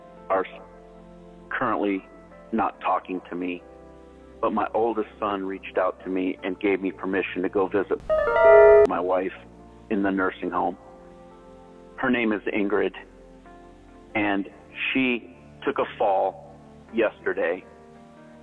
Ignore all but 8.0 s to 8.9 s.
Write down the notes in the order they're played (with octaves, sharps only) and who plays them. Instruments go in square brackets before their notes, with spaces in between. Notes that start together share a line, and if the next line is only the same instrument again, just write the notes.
[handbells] D#5
D5
A#4
E5
G#4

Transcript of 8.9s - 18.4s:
my wife in the nursing home. Her name is Ingrid. And she took a fall yesterday.